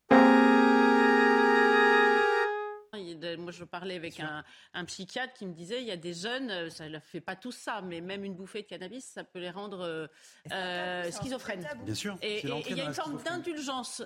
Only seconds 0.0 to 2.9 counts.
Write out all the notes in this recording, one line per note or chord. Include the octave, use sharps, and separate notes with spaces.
A#3 C4 G4 G#4 A#4 A#5